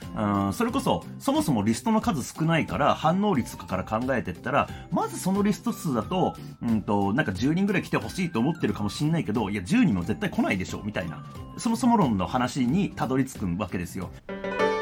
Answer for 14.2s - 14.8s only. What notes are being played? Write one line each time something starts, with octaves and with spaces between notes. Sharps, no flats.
G3
G3
B4
G3 A4 D5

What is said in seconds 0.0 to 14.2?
うん、それこそ、そもそもリストの数少ないから、反応率とかから考えてったら、まずそのリスト数だと、うんと、なんか10人ぐらい来てほしいと思ってるかもしんないけど、いや、10人も絶対来ないでしょ、みたいな。そもそも論の話にたどり着くわけですよ。